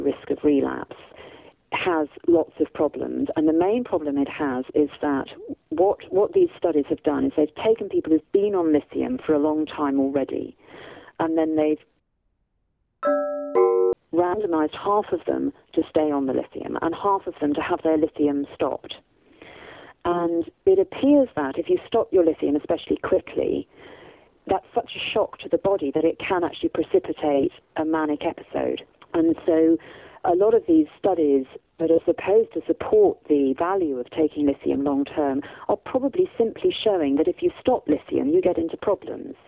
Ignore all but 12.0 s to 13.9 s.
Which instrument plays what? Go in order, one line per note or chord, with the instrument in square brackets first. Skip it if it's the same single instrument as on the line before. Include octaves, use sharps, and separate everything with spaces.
[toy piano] C#4 D5 E6
[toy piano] F#4 G5 D6 [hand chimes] A#4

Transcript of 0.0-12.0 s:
risk of relapse has lots of problems. And the main problem it has is that what, what these studies have done is they've taken people who've been on lithium for a long time already, and then they've